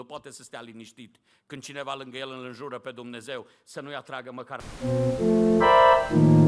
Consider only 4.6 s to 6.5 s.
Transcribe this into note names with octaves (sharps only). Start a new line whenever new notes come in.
B2 C4
F3 A3
A#4 C5 D5 E5 G5 B5
A2 D#3 F3 A#3